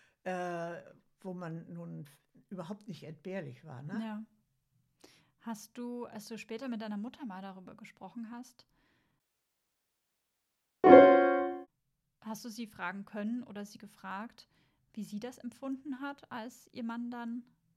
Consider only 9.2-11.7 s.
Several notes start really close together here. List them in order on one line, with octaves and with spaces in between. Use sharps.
F#4 F4 C#4 C5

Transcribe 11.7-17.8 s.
hast du sie fragen können oder sie gefragt, wie sie das empfunden hat, als ihr Mann dann